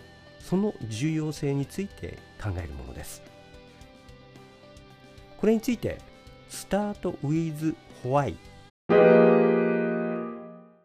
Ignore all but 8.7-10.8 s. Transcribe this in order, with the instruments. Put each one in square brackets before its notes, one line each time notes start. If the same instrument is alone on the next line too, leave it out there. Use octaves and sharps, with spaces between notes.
[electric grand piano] F3 A#3 G4 G#4 B4 D#5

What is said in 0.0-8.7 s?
その重要性について考えるものです。これについて Start with Why。